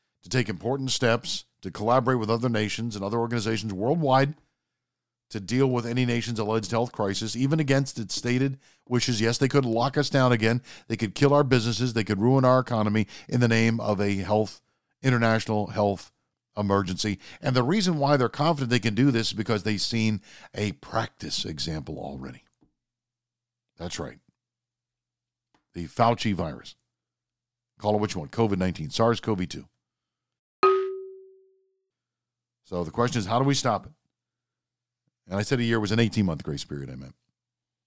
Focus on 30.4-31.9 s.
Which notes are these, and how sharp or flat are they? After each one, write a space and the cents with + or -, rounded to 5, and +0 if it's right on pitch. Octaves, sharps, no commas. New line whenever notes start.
G4 -45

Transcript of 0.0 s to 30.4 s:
to take important steps to collaborate with other nations and other organizations worldwide to deal with any nation's alleged health crisis, even against its stated wishes. Yes, they could lock us down again. They could kill our businesses. They could ruin our economy in the name of a health, international health emergency. And the reason why they're confident they can do this is because they've seen a practice example already. That's right. The Fauci virus. Call it what you want COVID 19, SARS CoV 2.